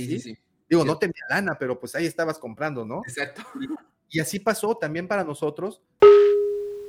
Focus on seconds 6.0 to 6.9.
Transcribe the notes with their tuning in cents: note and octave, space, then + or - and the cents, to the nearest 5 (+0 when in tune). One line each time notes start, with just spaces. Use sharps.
G#4 -25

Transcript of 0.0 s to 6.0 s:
así? Sí, Digo, no tenía lana, pero pues ahí estabas comprando, ¿no? Exacto. Y, así pasó también para nosotros,